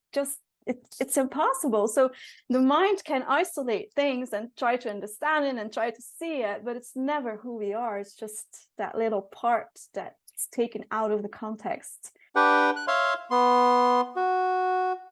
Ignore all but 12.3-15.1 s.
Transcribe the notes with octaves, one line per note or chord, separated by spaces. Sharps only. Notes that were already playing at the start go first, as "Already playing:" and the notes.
D4 G4 B4 F#5 G5
F#6
C#5 E5 F5 C6
B3 C6
F#4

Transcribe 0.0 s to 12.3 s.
just it, it's impossible. So the mind can isolate things and try to understand it and try to see it, but it's never who we are. It's just that little part that's taken out of the context.